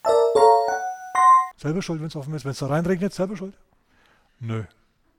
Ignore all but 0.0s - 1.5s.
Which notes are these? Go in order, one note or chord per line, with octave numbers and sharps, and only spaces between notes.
A#4 D5 E5 A5
A4 C#5 F5 A#5
F#5
F#5 C6 A#6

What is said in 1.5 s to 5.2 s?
Selber schuld, wenn es offen ist. Wenn es da reinregnet, selber schuld? Nö.